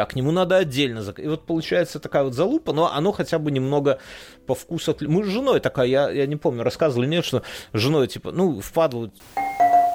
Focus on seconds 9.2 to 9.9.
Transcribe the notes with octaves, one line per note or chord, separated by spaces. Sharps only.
G5
F5
F5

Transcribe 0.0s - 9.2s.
К нему надо отдельно. зак- И вот получается такая вот залупа, но оно хотя бы немного по вкусу... Мы с женой такая, я, я не помню, рассказывали, нет, что женой, типа, ну, впадло,